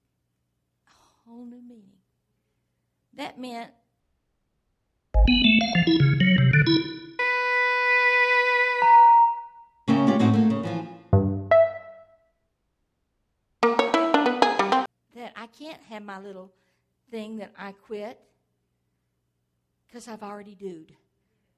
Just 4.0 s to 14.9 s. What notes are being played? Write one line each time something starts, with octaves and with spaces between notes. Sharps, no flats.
G#1
B3
A3
F5
F3
E4
C#3
F#3
C3
D3
E4
B4
A#5
C#3 A#3 C#4 E5 G5
G#3 C#4 F4 G4 D5
A2 C4 D#4 F#4
A3 A#3
C#3
E3 F3 F4
G2
E5
A#3
C#5
E4
D4
B3
G#4
G3
C4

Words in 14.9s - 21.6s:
that I can't have my little thing that I quit because I've already doed.